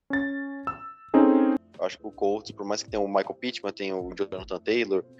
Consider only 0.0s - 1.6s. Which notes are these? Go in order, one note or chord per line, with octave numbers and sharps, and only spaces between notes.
C#4 A6
E6
C4 C#4 D#4 G#4 A4